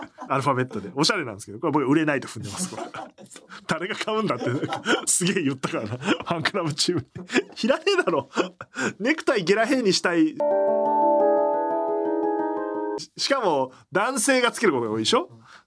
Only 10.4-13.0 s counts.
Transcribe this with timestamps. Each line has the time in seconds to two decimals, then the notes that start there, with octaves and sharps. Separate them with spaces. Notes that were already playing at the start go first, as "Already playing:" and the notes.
Already playing: A3 D4 A#4
10.51 G4
10.67 A3
10.85 D4
11.02 E4
11.20 G#4
11.37 E4
11.53 B4
11.70 E4
11.88 G#4
12.05 D#4
12.23 G#4
12.39 D#4
12.57 C5
12.74 D#4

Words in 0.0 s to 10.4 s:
アルファベットで。おしゃれなんですけど、これ僕は売れないと踏んでます。こ れ誰が買うんだって、すげえ言ったからな。ファンクラブチーム。ひらへだろ。ネクタイゲラヘーにしたい。